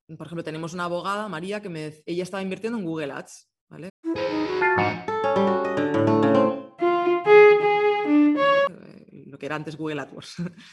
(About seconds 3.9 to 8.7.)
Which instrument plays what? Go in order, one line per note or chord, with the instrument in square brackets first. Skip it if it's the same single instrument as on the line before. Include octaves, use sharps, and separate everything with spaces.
[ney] E4
[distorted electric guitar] G#4 B4 [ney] C5
[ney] D#4
F#4
[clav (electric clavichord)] F4 [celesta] A5 A6
[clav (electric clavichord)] G#2 [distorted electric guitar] F3 D4 [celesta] C#7
[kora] A4
C#4
G3
F#4
D#5
D3
A2
A3
C#3
C4
[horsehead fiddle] F4
G#4
G#4
D4
C#5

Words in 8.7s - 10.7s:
Eh, lo que era antes Google AdWords.